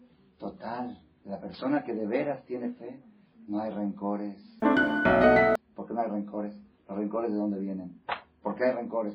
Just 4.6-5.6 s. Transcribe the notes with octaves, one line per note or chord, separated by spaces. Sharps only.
A3 C4 D4
F4 F#6
B1 A#3 C4 E5
B3 A4 D#5 F#5
A4 E5 B6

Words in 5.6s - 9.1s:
¿Por qué no hay rencores? Los rencores de dónde vienen. ¿Por qué hay rencores?